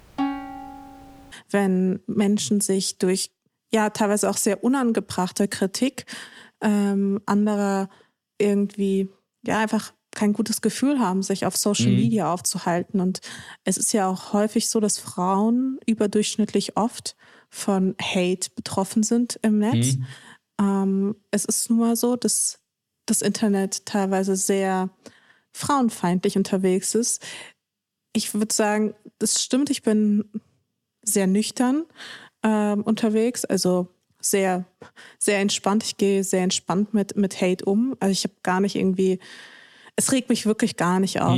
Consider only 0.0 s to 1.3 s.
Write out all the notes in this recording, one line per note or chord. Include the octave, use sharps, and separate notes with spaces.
C#4 G5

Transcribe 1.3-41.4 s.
wenn Menschen sich durch ja teilweise auch sehr unangebrachte Kritik ähm, anderer irgendwie ja einfach kein gutes Gefühl haben, sich auf Social mhm. Media aufzuhalten. Und es ist ja auch häufig so, dass Frauen überdurchschnittlich oft von Hate betroffen sind im Netz. Mhm. Ähm, es ist nun mal so, dass das Internet teilweise sehr frauenfeindlich unterwegs ist. Ich würde sagen, das stimmt, ich bin sehr nüchtern ähm, unterwegs. Also sehr, sehr entspannt. Ich gehe sehr entspannt mit, mit Hate um. Also ich habe gar nicht irgendwie, es regt mich wirklich gar nicht auf.